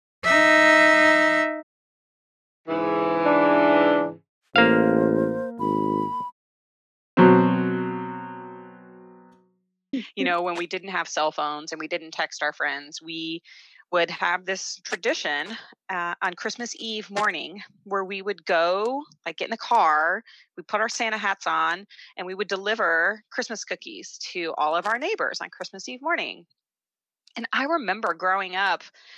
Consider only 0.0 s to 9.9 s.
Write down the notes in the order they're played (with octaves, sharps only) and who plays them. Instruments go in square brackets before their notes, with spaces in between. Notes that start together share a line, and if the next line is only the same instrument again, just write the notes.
[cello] D#4 E5
[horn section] G#2 C#3 E3
[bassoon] D4
[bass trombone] A1 [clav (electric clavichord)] A#3 F5 [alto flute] C5
[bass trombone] G#1 [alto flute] B5
[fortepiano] B2 F#3 C4